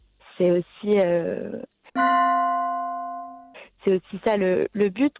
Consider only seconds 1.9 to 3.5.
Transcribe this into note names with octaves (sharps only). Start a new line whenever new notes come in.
C4 F5 C6 F#6 B6